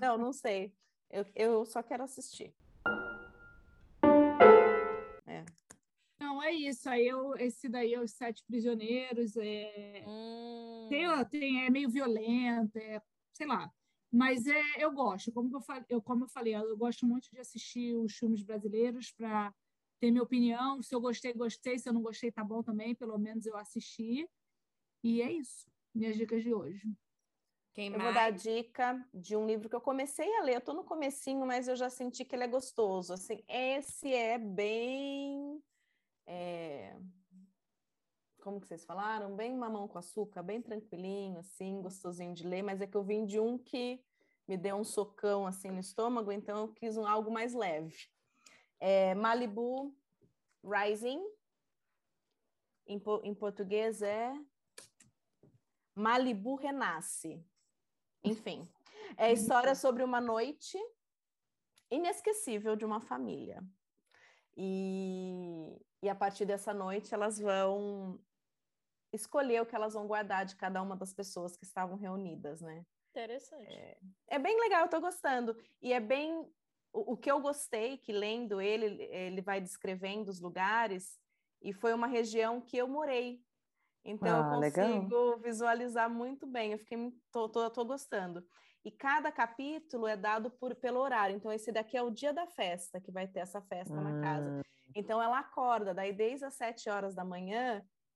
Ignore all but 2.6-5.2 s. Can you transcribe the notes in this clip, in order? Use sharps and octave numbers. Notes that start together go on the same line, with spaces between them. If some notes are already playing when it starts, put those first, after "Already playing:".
F6
D4
G#4 A4 B4 C5 F5